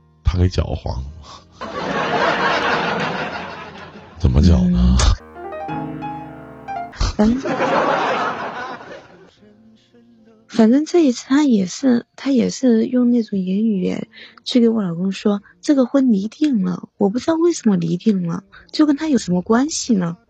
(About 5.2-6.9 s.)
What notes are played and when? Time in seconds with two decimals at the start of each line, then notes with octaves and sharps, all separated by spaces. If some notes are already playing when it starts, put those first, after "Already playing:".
Already playing: D#2
5.35 F4
5.44 G4
5.52 D#5
5.60 G5
5.68 D2 C3 D#3 G#5
6.02 G#5
6.68 G5
6.76 F5